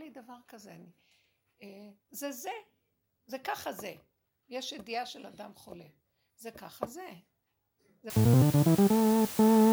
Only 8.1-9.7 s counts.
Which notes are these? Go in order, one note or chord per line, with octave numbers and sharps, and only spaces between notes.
A2
A#2
C3
D3
D3
E3
G3
A3
A3